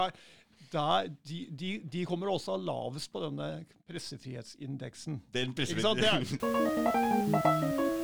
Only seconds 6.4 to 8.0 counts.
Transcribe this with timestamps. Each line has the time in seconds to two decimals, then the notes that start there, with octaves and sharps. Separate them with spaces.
6.42 A#3 C#5
6.54 C#5
6.59 D#4
6.65 D#5
6.77 A#3 D#5
6.86 E5
6.94 A#3 G5
7.03 G#5
7.11 G#3 G5
7.27 D#3
7.34 E5
7.45 D#3 E5
7.62 C#4 D#5
7.78 E4 C#5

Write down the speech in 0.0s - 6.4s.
Der, der, de, de, de kommer også lavest på denne pressefrihetsindeksen. Den pressefrihetsindeksen.